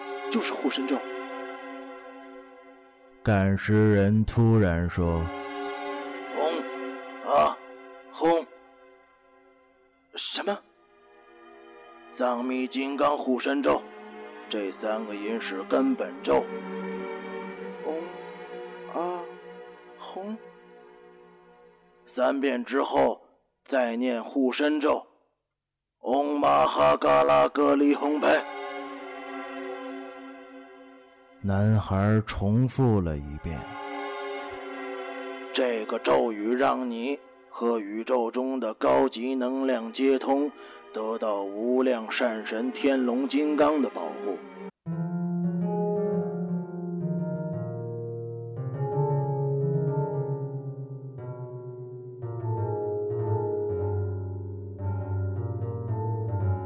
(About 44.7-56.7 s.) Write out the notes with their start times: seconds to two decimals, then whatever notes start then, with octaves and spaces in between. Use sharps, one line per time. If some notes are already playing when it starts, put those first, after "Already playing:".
44.86 E3
44.92 F3
45.44 F#3
45.61 G#3
45.96 G3
46.04 F#3
46.12 F3
46.21 F#3
46.48 F3
47.00 D#3
47.18 D#3
47.35 D#3
47.52 A#2
48.56 C3
48.74 C#3
48.92 D3
49.09 C#3
49.61 E3
49.73 D#3
49.87 D3
50.00 C#3
50.13 C3
51.18 B2
52.22 A#2
52.40 A2
52.57 G#2
53.10 A#2
53.19 A2
53.27 G#2
53.69 F#2
53.79 G2
54.78 G2
54.84 F#2
55.01 G2
55.36 A#2
55.61 A#2
55.88 A2
56.28 G2
56.40 F#2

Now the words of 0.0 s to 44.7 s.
就是护身咒。赶尸人突然说：“轰！啊，轰！什么？”藏密金刚护身咒，这三个音是根本咒。嗡，啊，轰，三遍之后再念护身咒。嗡玛哈嘎拉格里轰佩。男孩重复了一遍。这个咒语让你和宇宙中的高级能量接通。得到无量善神天龙金刚的保护，